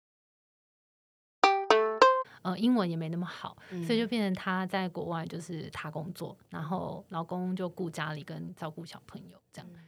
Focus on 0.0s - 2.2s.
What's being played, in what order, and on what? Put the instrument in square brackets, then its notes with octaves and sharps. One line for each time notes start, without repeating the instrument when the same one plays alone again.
[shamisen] G4
A3
C5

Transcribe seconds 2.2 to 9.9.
呃英文也没那么好，所以就变成她在国外就是她工作，然后老公就顾家里跟照顾小朋友这样。